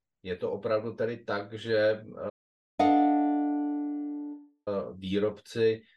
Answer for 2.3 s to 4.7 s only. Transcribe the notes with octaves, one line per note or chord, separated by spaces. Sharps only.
D4 A4 D#5 F5 F#5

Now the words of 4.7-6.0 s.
výrobci